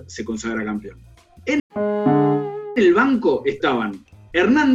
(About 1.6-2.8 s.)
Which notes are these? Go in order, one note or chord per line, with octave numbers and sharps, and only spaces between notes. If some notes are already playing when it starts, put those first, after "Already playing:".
G#3 G#4
D3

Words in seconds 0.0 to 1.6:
se consagra campeón. En